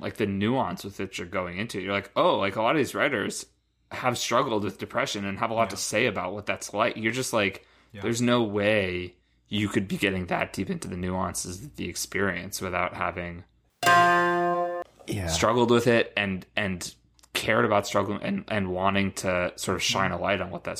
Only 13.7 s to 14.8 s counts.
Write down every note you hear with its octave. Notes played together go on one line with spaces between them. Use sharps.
F3 F5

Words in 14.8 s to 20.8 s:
yeah. struggled with it and and cared about struggling and and wanting to sort of shine a light on what that